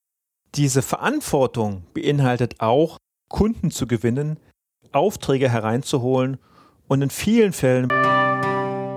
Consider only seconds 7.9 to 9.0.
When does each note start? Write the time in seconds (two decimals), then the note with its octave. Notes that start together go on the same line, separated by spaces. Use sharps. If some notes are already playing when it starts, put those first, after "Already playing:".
Already playing: C3 D5
8.04 G3
8.43 G3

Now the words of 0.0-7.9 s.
Diese Verantwortung beinhaltet auch, Kunden zu gewinnen, Aufträge hereinzuholen und in vielen Fällen